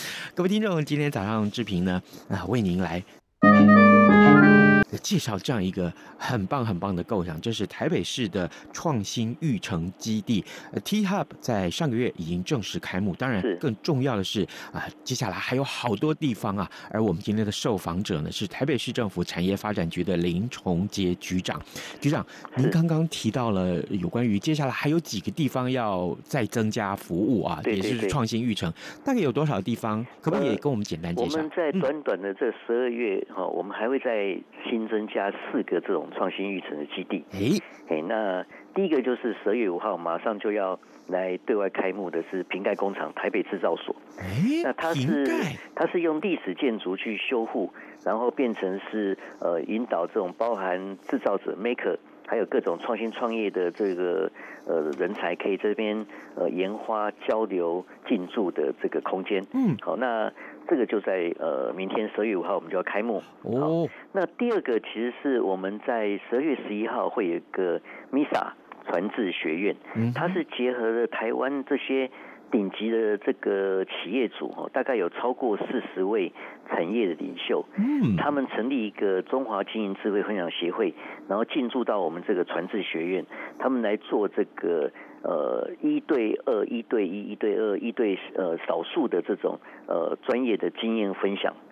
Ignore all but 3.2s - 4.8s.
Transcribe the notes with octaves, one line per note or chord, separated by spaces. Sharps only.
G#2 D#5
D5
G#2
D#5
A#3 D5
A#3
G#3 G#4
D3
F4
G#3 G4
D3